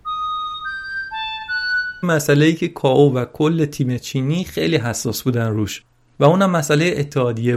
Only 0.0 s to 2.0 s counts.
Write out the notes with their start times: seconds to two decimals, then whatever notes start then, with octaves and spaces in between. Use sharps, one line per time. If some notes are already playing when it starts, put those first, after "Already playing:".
0.05 D#6
0.65 G6
1.11 A5
1.48 F#6